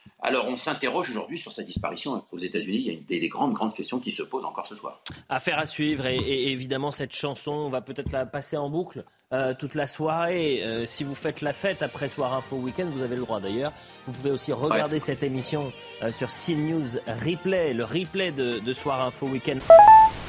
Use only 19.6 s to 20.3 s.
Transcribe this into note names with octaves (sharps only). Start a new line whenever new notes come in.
E5
G#5
A5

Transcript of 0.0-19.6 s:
Alors, on s'interroge aujourd'hui sur sa disparition aux États-Unis. Il y a des, des grandes, grandes questions qui se posent encore ce soir. Affaire à suivre et, et évidemment cette chanson, on va peut-être la passer en boucle euh, toute la soirée. Euh, si vous faites la fête après Soir Info Week-end, vous avez le droit d'ailleurs. Vous pouvez aussi regarder cette émission euh, sur CNews Replay, le replay de, de Soir Info Week-end.